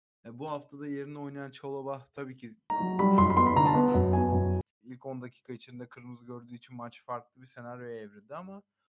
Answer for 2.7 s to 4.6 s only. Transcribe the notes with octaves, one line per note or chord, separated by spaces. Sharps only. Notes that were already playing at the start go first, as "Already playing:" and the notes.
Already playing: A#5
F#3
G3 B5
F#2 C6
B5
B3 C6
B5
D3 A#5
A5
B3
F#2
B3 G#5
F#2